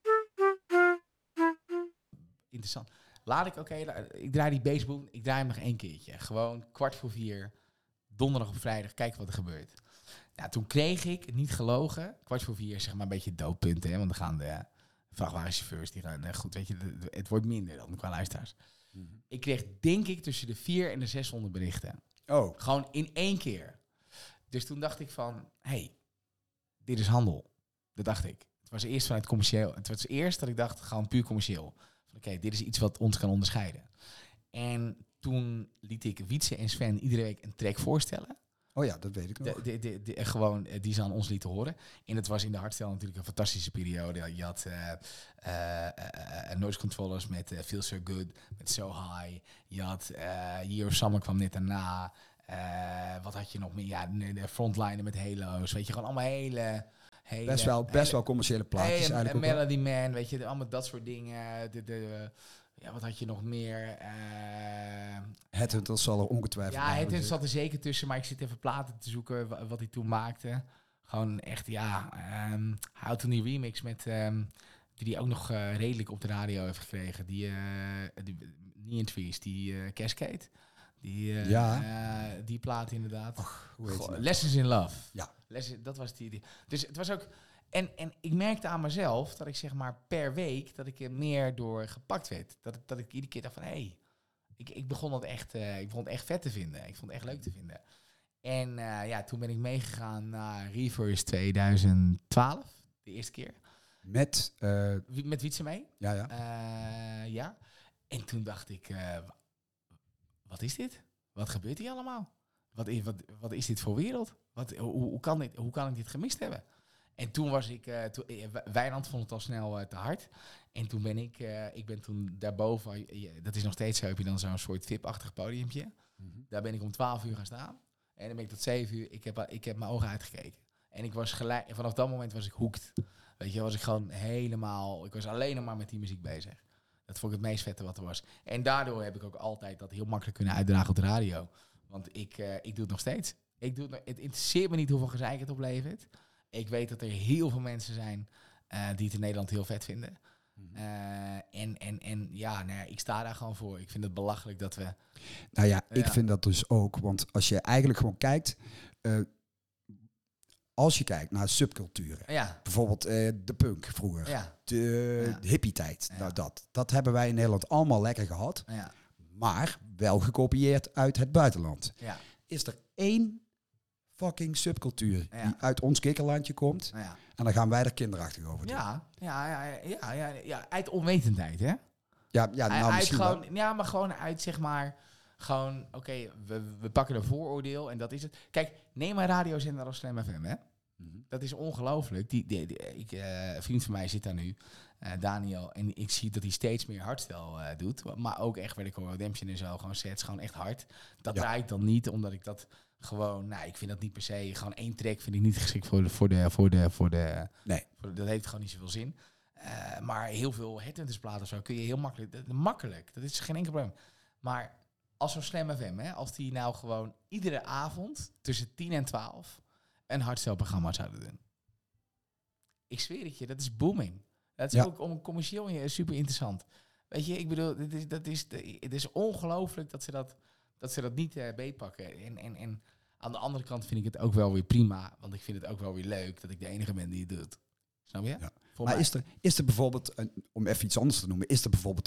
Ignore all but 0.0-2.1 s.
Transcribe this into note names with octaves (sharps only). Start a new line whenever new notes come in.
A4
G4
F4
E4
F4